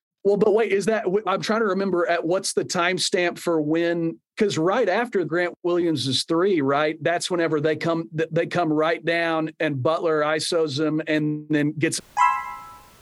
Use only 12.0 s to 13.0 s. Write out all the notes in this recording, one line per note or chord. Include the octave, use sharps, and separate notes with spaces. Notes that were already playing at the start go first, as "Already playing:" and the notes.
G#5 B5 C6 E6